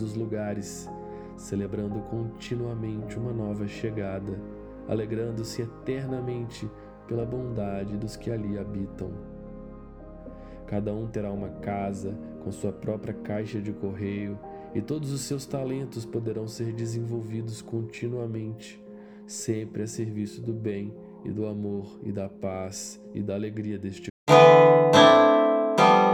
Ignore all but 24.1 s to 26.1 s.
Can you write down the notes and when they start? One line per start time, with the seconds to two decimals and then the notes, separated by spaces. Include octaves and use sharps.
24.28 D3 E3 B3 B4
24.93 A3 C4 D4 E4
25.78 F3 G3 B3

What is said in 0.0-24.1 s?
os lugares, celebrando continuamente uma nova chegada, alegrando-se eternamente pela bondade dos que ali habitam. Cada um terá uma casa com sua própria caixa de correio e todos os seus talentos poderão ser desenvolvidos continuamente, sempre a serviço do bem e do amor e da paz e da alegria deste